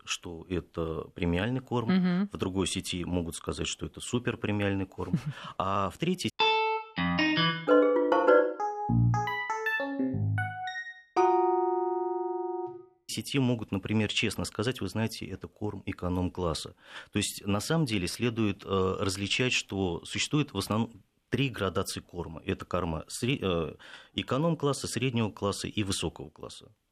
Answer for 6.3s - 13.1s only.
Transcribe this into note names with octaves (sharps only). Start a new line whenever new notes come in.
A4
F2
D#4
E3
D4 A4 B4 C5 D#5 C6
G#4
F4
E4 A#4 C5 F5 A5 C#6
D#4 F#4 B4 C5 D5
G#4
A#1
G#4
B5
A4
A5
C#4
C3
G#1
F#5
A#6
F4 F#4 F#5 A#5 D#6